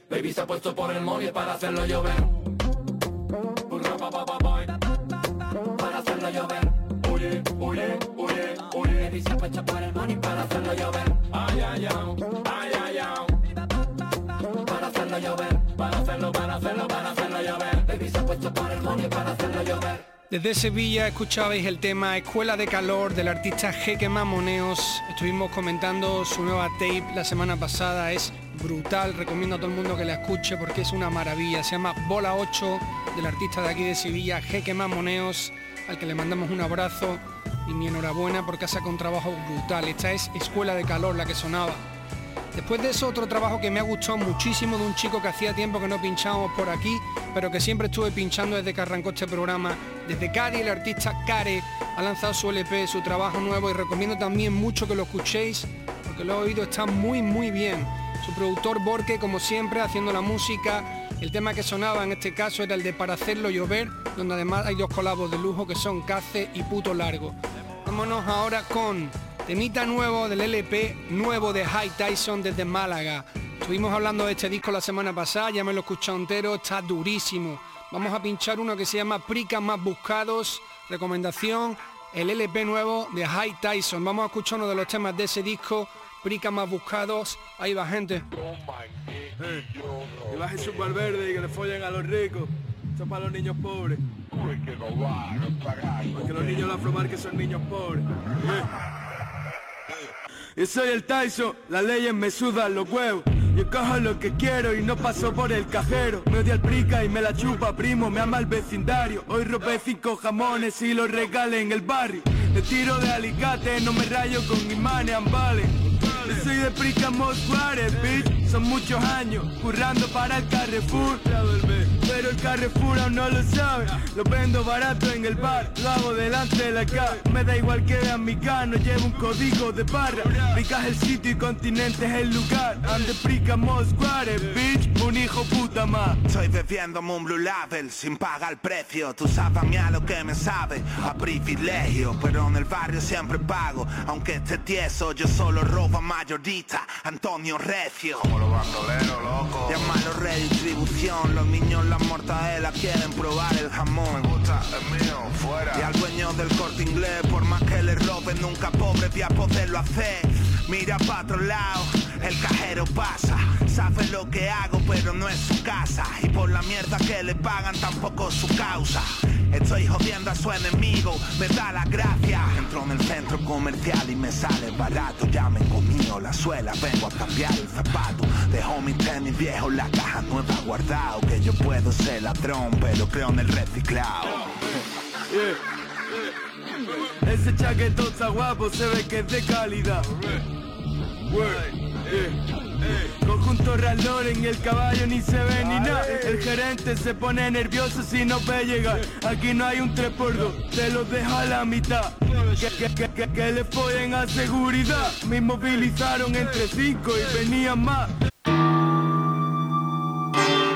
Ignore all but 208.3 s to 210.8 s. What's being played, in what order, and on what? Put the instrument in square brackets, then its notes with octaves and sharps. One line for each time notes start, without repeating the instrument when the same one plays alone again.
[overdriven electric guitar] E2 [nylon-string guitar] D#3 E4 [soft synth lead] D6
[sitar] C#3 G4